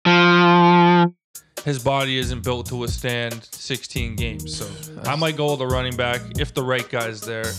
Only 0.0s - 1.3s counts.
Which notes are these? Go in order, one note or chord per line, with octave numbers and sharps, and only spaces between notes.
F3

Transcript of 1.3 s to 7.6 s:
his body isn't built to withstand 16 games. So I might go with a running back if the right guy's there.